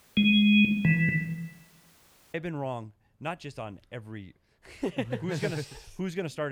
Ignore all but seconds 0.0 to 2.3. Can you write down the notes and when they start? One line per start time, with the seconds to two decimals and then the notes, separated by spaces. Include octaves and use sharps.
0.17 G#3
0.85 E3